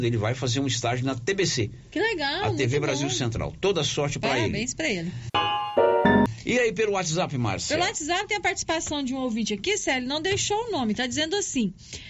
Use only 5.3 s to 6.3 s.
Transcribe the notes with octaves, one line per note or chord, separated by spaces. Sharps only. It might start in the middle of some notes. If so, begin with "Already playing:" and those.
G#5 C6 D6 F7 F#7
F#4 A#4 D5 E5
G1 G#3 A#5 A6